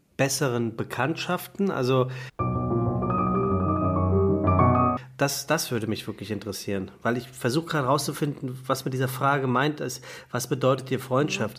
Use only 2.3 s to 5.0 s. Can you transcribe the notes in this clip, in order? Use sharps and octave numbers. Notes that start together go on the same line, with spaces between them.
B1 D6
B1
A#2
B1
F#3 D6
D#6
B1 D6
D#6
G3 D6
D#6
F#2 D6
D#6
D#3 D6
D#6
F#2 D6
F#2 C#6
G3
D#3
F#2 D6
B2 C#6
D#6